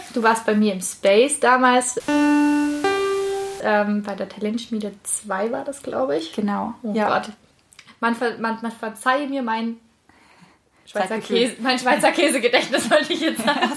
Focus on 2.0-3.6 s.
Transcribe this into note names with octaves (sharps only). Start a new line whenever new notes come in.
D4
G4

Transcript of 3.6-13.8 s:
Ähm, bei der Talentschmiede 2 war das, glaube ich. Genau. Oh ja. Gott. Man, man, man verzeihe mir mein Schweizer Käse, mein Schweizer Käsegedächtnis wollte ich jetzt sagen.